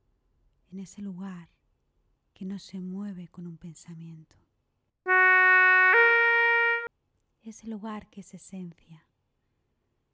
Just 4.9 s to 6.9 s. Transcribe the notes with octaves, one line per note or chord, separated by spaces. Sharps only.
F#4
A#4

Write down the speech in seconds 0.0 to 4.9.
en ese lugar que no se mueve con un pensamiento,